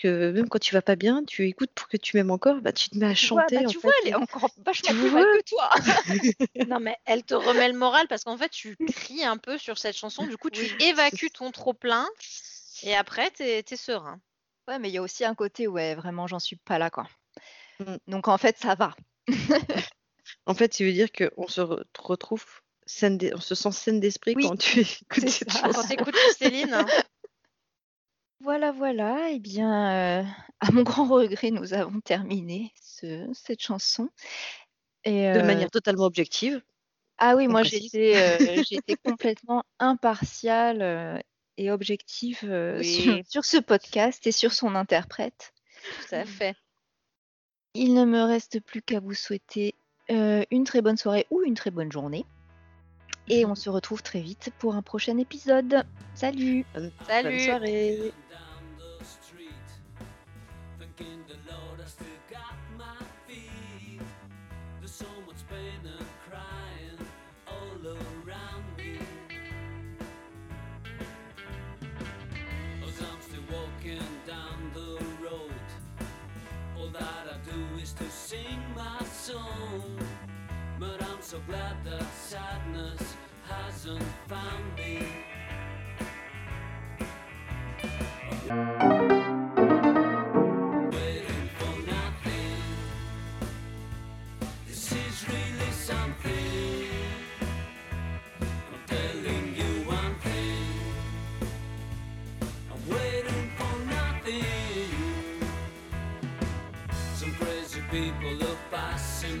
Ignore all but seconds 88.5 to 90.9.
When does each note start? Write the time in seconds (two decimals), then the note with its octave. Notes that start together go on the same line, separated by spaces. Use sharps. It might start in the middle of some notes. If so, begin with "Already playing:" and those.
Already playing: A#2
88.80 C3 G3 D4 F#5
88.90 D#5
88.99 A#4
89.10 G4
89.57 A#2 A3 C4 F#4
89.70 D#4
89.83 D4
89.95 D#4
90.34 C3 D#3 F#3 A3
90.72 D4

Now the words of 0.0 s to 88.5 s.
que même quand tu vas pas bien, tu écoutes pour que tu m'aimes encore, bah, tu te mets à chanter. bah, en tu fait. vois, elle est encore vachement plus que toi. Non, mais elle te remet le moral parce qu'en fait, tu cries un peu sur cette chanson. Du coup, tu Oui, évacues ton trop-plein et après, t'es es serein. Ouais, mais il y a aussi un côté, ouais, vraiment, j'en suis pas là, quoi. Mm. Donc, en fait, ça va. En fait, ça veut dire qu'on se re- retrouve on se sent saine d'esprit Oui, quand tu écoutes cette. Quand Céline, hein. Voilà, voilà. Eh bien, euh, à mon grand regret, nous avons terminé ce- cette chanson. Et, De euh, manière totalement objective. ah oui, moi, j'étais euh, complètement impartiale euh, et objective sur, ce podcast et sur son interprète. tout à fait. Il ne me reste plus qu'à vous souhaiter euh, une très bonne soirée ou une très bonne journée. Et on se retrouve très vite pour un prochain épisode. Salut Bonne, Salut. bonne soirée. down the street, thinking the Lord I still got my feet. There's so much pain and crying all around me. As I'm still walking down the road, all that I do is to sing my song. So glad that sadness hasn't found me. I'm